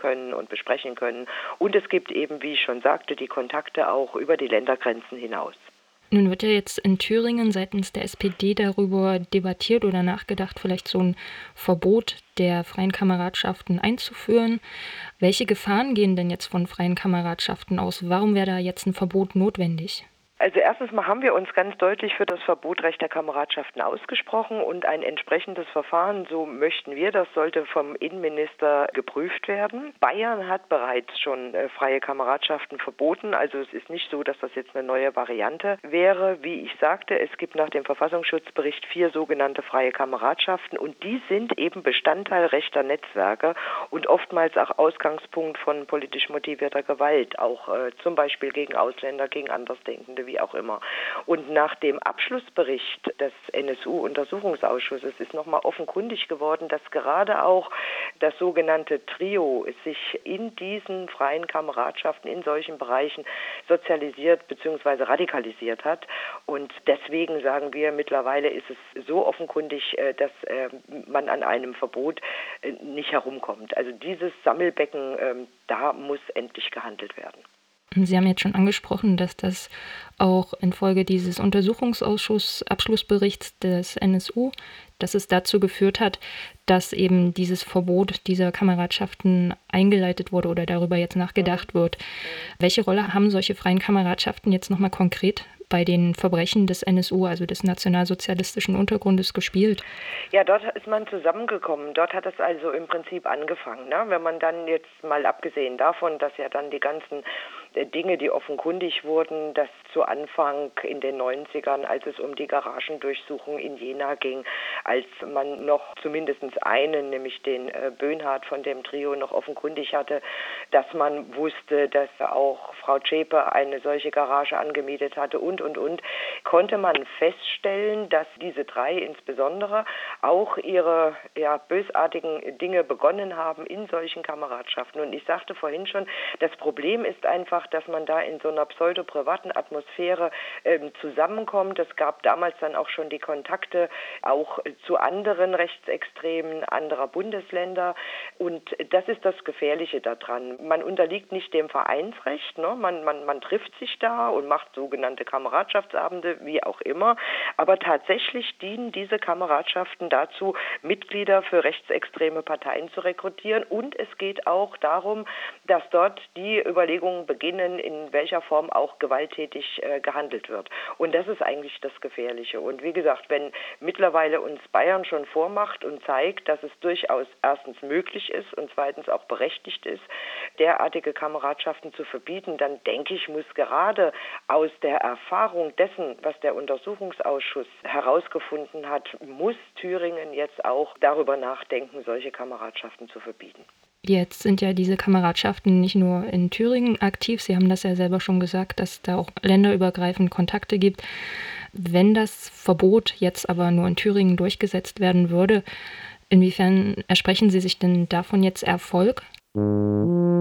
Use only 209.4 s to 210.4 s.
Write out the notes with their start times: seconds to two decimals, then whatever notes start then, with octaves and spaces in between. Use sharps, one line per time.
209.56 G#2
210.06 F3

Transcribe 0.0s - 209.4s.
können und besprechen können. Und es gibt eben, wie ich schon sagte, die Kontakte auch über die Ländergrenzen hinaus. Nun wird ja jetzt in Thüringen seitens der SPD darüber debattiert oder nachgedacht, vielleicht so ein Verbot der freien Kameradschaften einzuführen. Welche Gefahren gehen denn jetzt von freien Kameradschaften aus? Warum wäre da jetzt ein Verbot notwendig? Also erstens mal haben wir uns ganz deutlich für das Verbot rechter Kameradschaften ausgesprochen und ein entsprechendes Verfahren, so möchten wir, das sollte vom Innenminister geprüft werden. Bayern hat bereits schon äh, freie Kameradschaften verboten, also es ist nicht so, dass das jetzt eine neue Variante wäre. Wie ich sagte, es gibt nach dem Verfassungsschutzbericht vier sogenannte freie Kameradschaften und die sind eben Bestandteil rechter Netzwerke und oftmals auch Ausgangspunkt von politisch motivierter Gewalt, auch äh, zum Beispiel gegen Ausländer, gegen Andersdenkende wie auch immer. Und nach dem Abschlussbericht des NSU-Untersuchungsausschusses ist nochmal offenkundig geworden, dass gerade auch das sogenannte Trio sich in diesen freien Kameradschaften in solchen Bereichen sozialisiert bzw. radikalisiert hat. Und deswegen sagen wir, mittlerweile ist es so offenkundig, äh, dass äh, man an einem Verbot äh, nicht herumkommt. Also dieses Sammelbecken, ähm, da muss endlich gehandelt werden. Sie haben jetzt schon angesprochen, dass das auch infolge dieses Untersuchungsausschuss-Abschlussberichts des NSU, dass es dazu geführt hat, dass eben dieses Verbot dieser Kameradschaften eingeleitet wurde oder darüber jetzt nachgedacht wird. Welche Rolle haben solche freien Kameradschaften jetzt nochmal konkret bei den Verbrechen des NSU, also des nationalsozialistischen Untergrundes, gespielt? Ja, dort ist man zusammengekommen. Dort hat es also im Prinzip angefangen. Ne? Wenn man dann jetzt mal abgesehen davon, dass ja dann die ganzen Dinge, die offenkundig wurden, dass zu Anfang in den 90ern, als es um die Garagendurchsuchung in Jena ging, als man noch zumindest einen, nämlich den äh, Böhnhardt von dem Trio, noch offenkundig hatte, dass man wusste, dass auch Frau Zschäpe eine solche Garage angemietet hatte und, und, und, konnte man feststellen, dass diese drei insbesondere auch ihre ja, bösartigen Dinge begonnen haben in solchen Kameradschaften. Und ich sagte vorhin schon, das Problem ist einfach, dass man da in so einer pseudo-privaten Atmosphäre ähm, zusammenkommt. Es gab damals dann auch schon die Kontakte auch zu anderen Rechtsextremen anderer Bundesländer. Und das ist das Gefährliche daran. Man unterliegt nicht dem Vereinsrecht. Ne? Man, man, man trifft sich da und macht sogenannte Kameradschaftsabende, wie auch immer. Aber tatsächlich dienen diese Kameradschaften dazu, Mitglieder für rechtsextreme Parteien zu rekrutieren. Und es geht auch darum, dass dort die Überlegungen beginnen, in welcher Form auch gewalttätig äh, gehandelt wird. Und das ist eigentlich das Gefährliche. Und wie gesagt, wenn mittlerweile uns Bayern schon vormacht und zeigt, dass es durchaus erstens möglich ist und zweitens auch berechtigt ist, derartige Kameradschaften zu verbieten, dann denke ich, muss gerade aus der Erfahrung dessen, was der Untersuchungsausschuss herausgefunden hat, muss Thüringen jetzt auch darüber nachdenken, solche Kameradschaften zu verbieten. Jetzt sind ja diese Kameradschaften nicht nur in Thüringen aktiv, Sie haben das ja selber schon gesagt, dass da auch länderübergreifend Kontakte gibt. Wenn das Verbot jetzt aber nur in Thüringen durchgesetzt werden würde, inwiefern ersprechen Sie sich denn davon jetzt Erfolg?